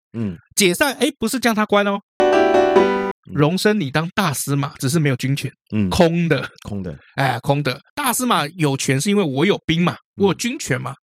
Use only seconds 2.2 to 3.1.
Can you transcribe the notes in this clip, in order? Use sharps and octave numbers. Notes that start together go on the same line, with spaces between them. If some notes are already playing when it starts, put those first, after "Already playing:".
Already playing: D4 F#4 G4 B4
E4 G4
D4 F#4
G3 B3